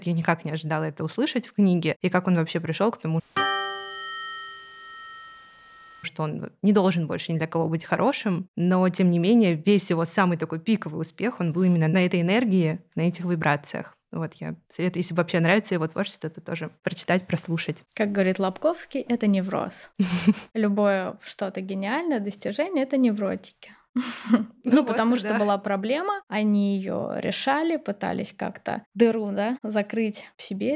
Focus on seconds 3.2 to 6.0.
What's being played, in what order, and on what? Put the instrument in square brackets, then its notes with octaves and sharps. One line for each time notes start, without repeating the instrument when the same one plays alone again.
[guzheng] G4 D5 [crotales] E6 A#6 G7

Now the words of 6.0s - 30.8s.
что он не должен больше ни для кого быть хорошим, но тем не менее весь его самый такой пиковый успех, он был именно на этой энергии, на этих вибрациях вибрациях. Вот я советую, если вообще нравится его творчество, то тоже прочитать, прослушать. Как говорит Лобковский, это невроз. Любое что-то гениальное достижение— это невротики. Ну, потому что была проблема, они ее решали, пытались как-то дыру, да, закрыть в себе,